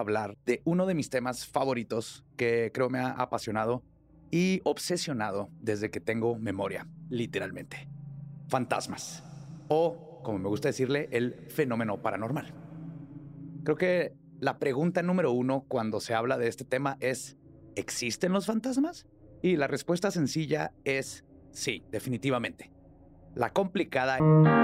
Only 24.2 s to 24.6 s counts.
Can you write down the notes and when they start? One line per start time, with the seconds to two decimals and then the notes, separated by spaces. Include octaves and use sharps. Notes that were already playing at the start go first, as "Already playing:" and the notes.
Already playing: D#3
24.45 A#3 C#4 G4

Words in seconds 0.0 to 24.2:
hablar de uno de mis temas favoritos que creo me ha apasionado y obsesionado desde que tengo memoria, literalmente. Fantasmas. O, como me gusta decirle, el fenómeno paranormal. Creo que la pregunta número uno cuando se habla de este tema es, ¿existen los fantasmas? Y la respuesta sencilla es sí, definitivamente. La complicada